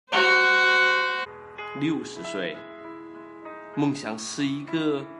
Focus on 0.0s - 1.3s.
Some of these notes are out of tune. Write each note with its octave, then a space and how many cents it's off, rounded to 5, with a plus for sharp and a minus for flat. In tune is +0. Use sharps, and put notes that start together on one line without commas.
F#4 +5 C5 -20